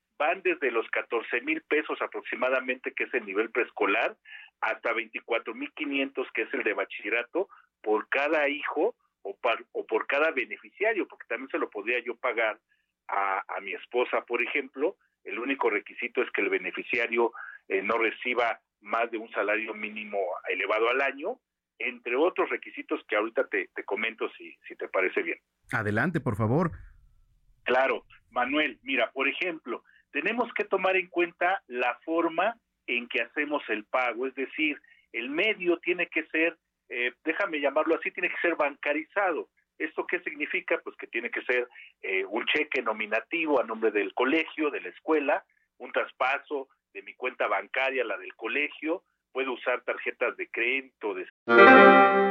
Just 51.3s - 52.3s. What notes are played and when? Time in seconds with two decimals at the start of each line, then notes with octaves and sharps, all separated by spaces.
51.49 A#2
51.58 G3
51.67 C4
51.75 G3